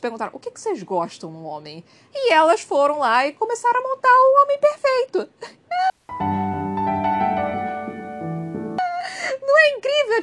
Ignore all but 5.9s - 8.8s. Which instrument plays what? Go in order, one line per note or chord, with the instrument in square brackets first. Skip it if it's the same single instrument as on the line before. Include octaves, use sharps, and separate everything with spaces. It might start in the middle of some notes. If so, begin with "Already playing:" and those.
[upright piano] B5
[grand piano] G2 [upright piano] F#5 A5
[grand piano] G2
[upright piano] A5
[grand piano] G2 [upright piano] E5 G5
[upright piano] F#5 A5
[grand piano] A3 [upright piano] E5 G5
[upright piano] D5 F#5
[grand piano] A3
A3
E3
A3